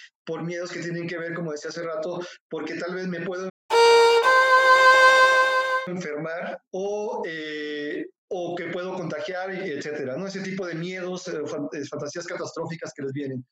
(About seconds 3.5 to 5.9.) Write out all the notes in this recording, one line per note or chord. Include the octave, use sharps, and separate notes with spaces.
A#4
C5